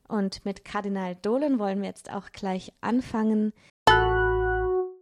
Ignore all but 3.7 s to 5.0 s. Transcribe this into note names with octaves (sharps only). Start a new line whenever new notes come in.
A1 F#4 A4 B5 F#6